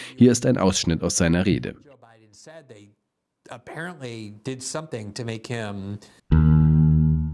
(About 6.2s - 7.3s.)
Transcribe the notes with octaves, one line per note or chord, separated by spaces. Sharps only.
D#2